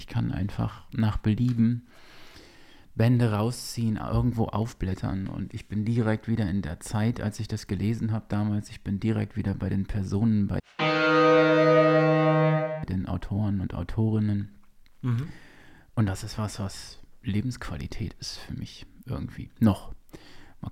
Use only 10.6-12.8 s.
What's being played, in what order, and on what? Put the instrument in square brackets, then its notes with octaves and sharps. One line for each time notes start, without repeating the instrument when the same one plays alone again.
[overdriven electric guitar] D#3 [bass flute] B4 [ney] D#5